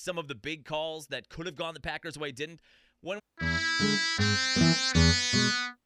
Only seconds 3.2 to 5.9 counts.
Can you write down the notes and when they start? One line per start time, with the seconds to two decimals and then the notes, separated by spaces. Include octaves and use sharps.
3.41 E2 E4
3.79 D3 G#3
4.18 G#2 C4
4.56 E3 B3
4.94 E2 B3
5.33 B2 G#3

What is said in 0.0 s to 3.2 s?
some of the big calls that could have gone the Packers' way didn't. When